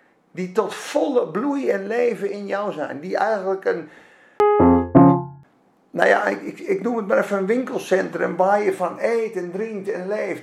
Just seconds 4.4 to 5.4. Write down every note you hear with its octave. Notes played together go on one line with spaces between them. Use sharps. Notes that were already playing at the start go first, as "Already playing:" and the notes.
Already playing: G#4
F2
C#3 F3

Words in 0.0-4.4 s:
Die tot volle bloei en leven in jou zijn. Die eigenlijk een,